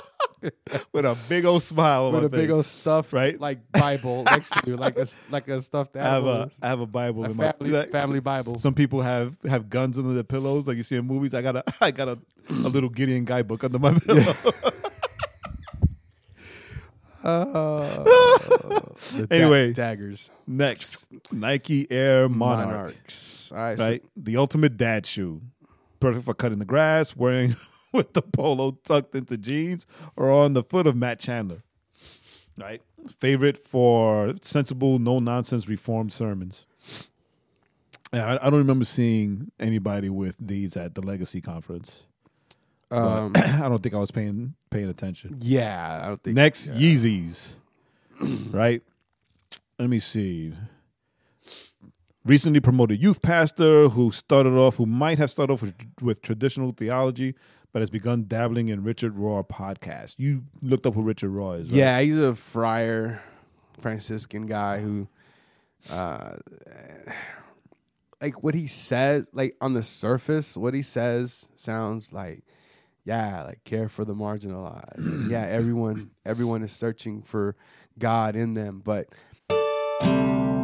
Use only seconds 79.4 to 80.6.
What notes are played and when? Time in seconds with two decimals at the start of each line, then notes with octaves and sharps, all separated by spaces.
79.50 A4 D5
80.00 D2 C3 G3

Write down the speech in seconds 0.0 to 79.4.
with a big old smile on with my a big old stuffed right? like Bible next to you, like a like a stuffed I have a I have a Bible A in my family, like, family Bible. Some people have have guns under their pillows, like you see in movies. I got a I got a, a little Gideon guy guidebook under my pillow. The Oh. da- Anyway. daggers, Next, Nike Air Monarch, monarchs. All right, so- right? the ultimate dad shoe, perfect for cutting the grass, wearing with the polo tucked into jeans, or on the foot of Matt Chandler. Right, favorite for sensible, no nonsense reform sermons. I don't remember seeing anybody with these at the Legacy conference. Um, I don't think I was paying paying attention. yeah, I don't think Next, yeah. Yeezys. right? Let me see. Recently promoted youth pastor who started off, who might have started off with, with traditional theology, but has begun dabbling in Richard Rohr podcast. You looked up who Richard Rohr is, right? Yeah, he's a friar, Franciscan guy who, uh, like what he says, like on the surface, what he says sounds like, yeah, like care for the marginalized. And yeah, everyone, everyone is searching for God in them, but